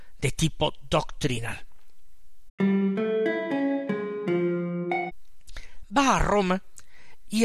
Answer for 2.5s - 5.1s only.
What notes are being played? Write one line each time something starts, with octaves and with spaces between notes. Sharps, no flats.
G3
A3
E4
C#4
G#3
F3
F#5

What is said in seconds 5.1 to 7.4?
Va a Roma y